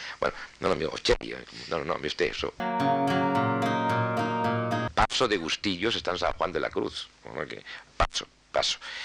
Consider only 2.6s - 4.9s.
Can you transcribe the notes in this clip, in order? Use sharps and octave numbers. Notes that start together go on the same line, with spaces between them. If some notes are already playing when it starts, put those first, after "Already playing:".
Already playing: F#3 A#3
C#3
F#3 A#3
A#2
A#3 D#4
A#2
A#3 D#4
A#2
A#3 D#4 G#4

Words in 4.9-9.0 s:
Paso de gustillos está en San Juan de la Cruz. Paso, paso.